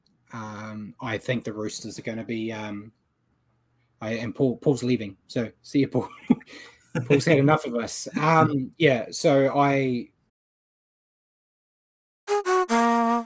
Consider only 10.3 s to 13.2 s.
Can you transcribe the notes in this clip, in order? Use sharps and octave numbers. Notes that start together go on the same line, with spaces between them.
G#4
F#4
A#3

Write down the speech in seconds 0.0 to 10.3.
Um, I think the Roosters are going to be. Um, I and Paul Paul's leaving, so see you, Paul. Paul's had enough of us. Um, yeah, so I